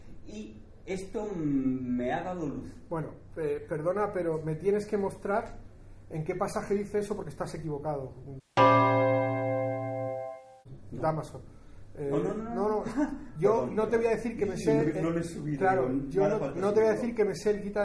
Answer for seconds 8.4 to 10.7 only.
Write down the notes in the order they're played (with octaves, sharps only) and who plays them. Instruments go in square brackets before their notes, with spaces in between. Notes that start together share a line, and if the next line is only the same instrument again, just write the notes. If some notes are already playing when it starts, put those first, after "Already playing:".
[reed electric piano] A#2 C#4 G4 [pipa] G3 [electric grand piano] C5 G#5 [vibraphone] E5 G5